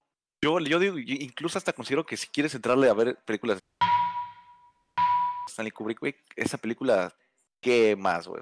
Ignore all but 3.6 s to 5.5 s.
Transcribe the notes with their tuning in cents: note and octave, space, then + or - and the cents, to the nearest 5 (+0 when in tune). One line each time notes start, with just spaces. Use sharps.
B5 -30
B5 -15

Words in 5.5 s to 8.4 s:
Stanley Kubrick, güey, esa película, ¿qué más, güey?